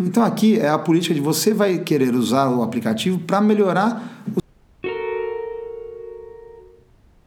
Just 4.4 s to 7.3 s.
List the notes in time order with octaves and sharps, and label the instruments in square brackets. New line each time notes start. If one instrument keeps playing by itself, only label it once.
[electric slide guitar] F#4 A4 A#4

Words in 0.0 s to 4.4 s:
Então aqui é a política de você vai querer usar o aplicativo para melhorar o